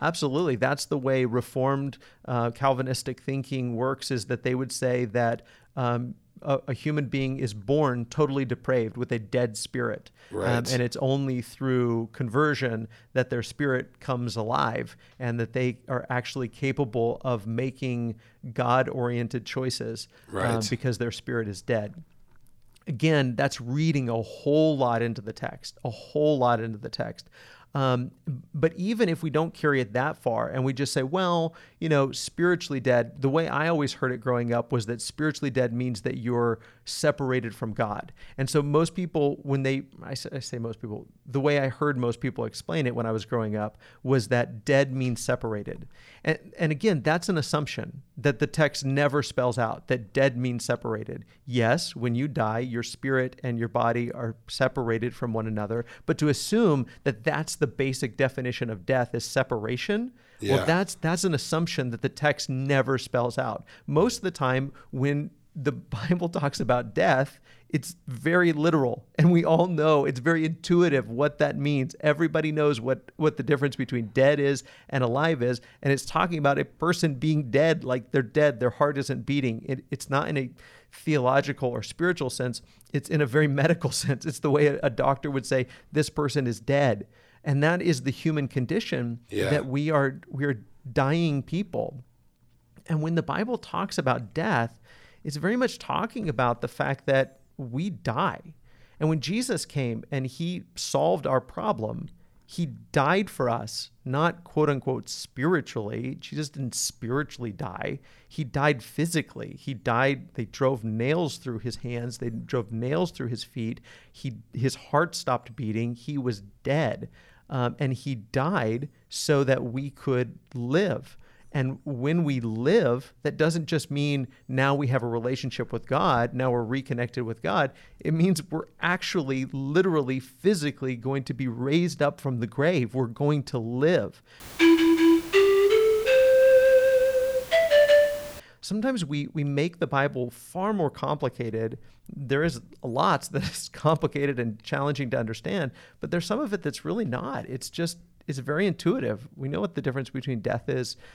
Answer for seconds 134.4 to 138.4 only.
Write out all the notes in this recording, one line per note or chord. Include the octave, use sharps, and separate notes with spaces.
E4
E4
E4
G4
A4
C5
E5
D5
D5